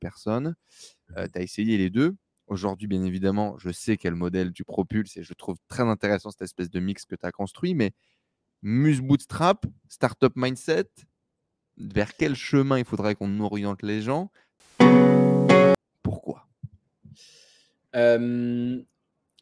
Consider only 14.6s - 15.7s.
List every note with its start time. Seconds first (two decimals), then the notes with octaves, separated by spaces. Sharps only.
14.80 C#3 F#3 B3
15.49 F#3 C#4 G#4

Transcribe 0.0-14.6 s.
personne. tu as essayé les deux. Aujourd'hui, bien évidemment, je sais quel modèle tu propulses et je trouve très intéressant cette espèce de mix que tu as construit, mais Muse Bootstrap, Startup Mindset, vers quel chemin il faudrait qu'on oriente les gens